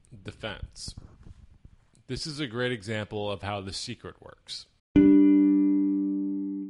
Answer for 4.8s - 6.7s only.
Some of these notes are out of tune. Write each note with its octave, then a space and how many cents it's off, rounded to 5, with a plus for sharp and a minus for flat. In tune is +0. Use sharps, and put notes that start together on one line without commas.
G3 +0 D4 +0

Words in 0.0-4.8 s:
defense, this is a great example of how the secret works.